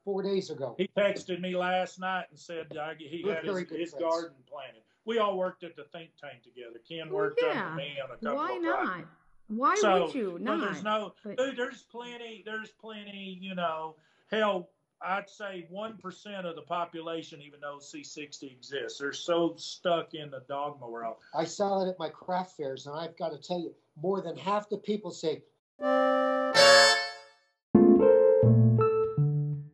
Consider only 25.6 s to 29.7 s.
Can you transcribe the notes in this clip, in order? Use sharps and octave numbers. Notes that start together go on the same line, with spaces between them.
C4 D5
A#2 A4 C5 C#5
G#3 A3 B3 C#4 F4
A4 A#4 C5
A#2 A3
A4 E6
D3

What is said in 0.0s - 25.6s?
four days ago. He texted me last night and said uh, he We're had his, his garden planted. We all worked at the think tank together. Ken worked well, yeah. under me on a couple of Why of not? Projects. Why so, would you not? there's no, but... dude, there's plenty, there's plenty, you know, hell, I'd say 1% of the population even knows C60 exists. They're so stuck in the dogma world. I sell it at my craft fairs, and I've got to tell you, more than half the people say,